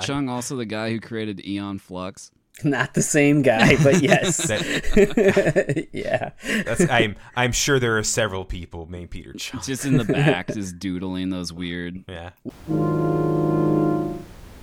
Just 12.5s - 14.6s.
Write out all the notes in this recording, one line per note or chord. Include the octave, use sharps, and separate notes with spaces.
G#2 D#3 F#3 G#3 D4 F4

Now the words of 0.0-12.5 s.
Chung also the guy who created Aeon Flux? not the same guy, but yes, yeah. that's I'm I'm sure there are several people named Peter Chung. Just in the back, just doodling those weird, Yeah,